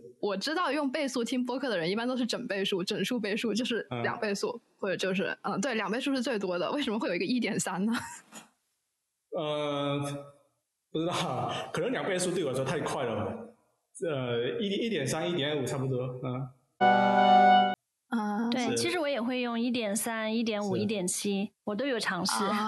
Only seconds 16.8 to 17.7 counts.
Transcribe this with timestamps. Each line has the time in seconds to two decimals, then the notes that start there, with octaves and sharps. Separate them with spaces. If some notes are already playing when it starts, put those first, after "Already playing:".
Already playing: B2 G3 F#5
17.13 F#5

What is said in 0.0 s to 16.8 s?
我知道用倍速听播客的人，一般都是整倍数、整数倍数，就是两倍速，或者就是嗯，对，两倍数是最多的。为什么会有一个一点三呢？呃，不知道，可能两倍速对我来说太快了吧。呃，一一点三、一点五差不多，嗯。